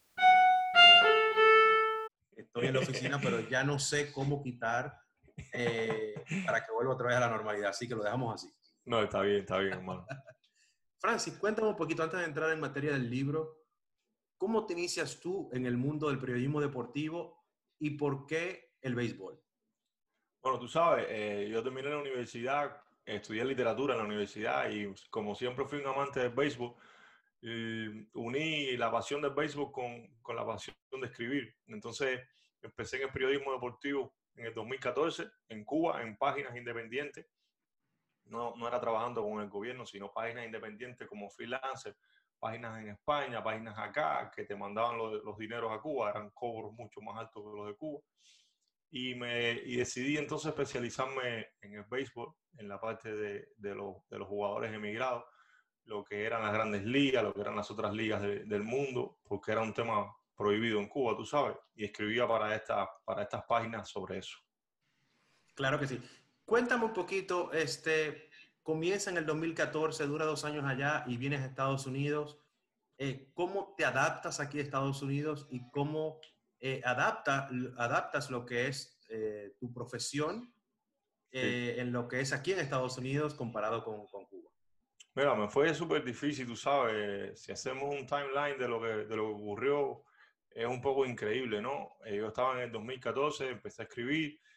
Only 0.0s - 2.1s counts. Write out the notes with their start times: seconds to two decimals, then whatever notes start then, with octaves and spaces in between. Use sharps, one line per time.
0.19 F#5
0.75 F5
1.04 A4
1.33 A4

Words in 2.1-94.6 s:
Estoy en la oficina, pero ya no sé cómo quitar eh, para que vuelva otra vez a la normalidad. Así que lo dejamos así. No, está bien, está bien, hermano. Francis, cuéntame un poquito antes de entrar en materia del libro, ¿cómo te inicias tú en el mundo del periodismo deportivo y por qué el béisbol? Bueno, tú sabes, eh, yo terminé la universidad, estudié literatura en la universidad y como siempre fui un amante del béisbol, uní la pasión del béisbol con, con la pasión de escribir. Entonces empecé en el periodismo deportivo en el 2014 en Cuba, en páginas independientes. No, no era trabajando con el gobierno, sino páginas independientes como freelancer, páginas en España, páginas acá, que te mandaban los, los dineros a Cuba, eran cobros mucho más altos que los de Cuba. Y, me, y decidí entonces especializarme en el béisbol, en la parte de, de, los, de los jugadores emigrados, lo que eran las grandes ligas, lo que eran las otras ligas del mundo, porque era un tema prohibido en Cuba, tú sabes, y escribía para, esta, para estas páginas sobre eso. Claro que sí. Cuéntame un poquito, este, comienza en el 2014, dura dos años allá y vienes a Estados Unidos. Eh, ¿Cómo te adaptas aquí a Estados Unidos y cómo eh, adapta, adaptas lo que es eh, tu profesión en lo que es aquí en Estados Unidos comparado con, con Cuba? Mira, me fue súper difícil, tú sabes, si hacemos un timeline de lo que, de lo que ocurrió es un poco increíble, ¿no? Eh, yo estaba en el 2014, empecé a escribir,